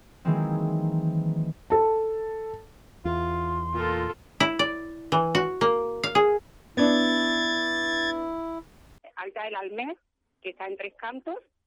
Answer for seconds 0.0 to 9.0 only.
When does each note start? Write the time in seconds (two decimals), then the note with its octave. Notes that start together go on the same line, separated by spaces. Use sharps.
0.25 D#3 E3 F#3 G#3 A#3 C4
1.70 A4 A5
3.05 E2 F4 C6
3.74 A#2 F4 A4
4.40 E4
4.59 D5
5.12 E3
5.35 F#4
5.61 A#3
6.03 F5
6.15 G#4
6.77 B3 D4 E4 G#6 A6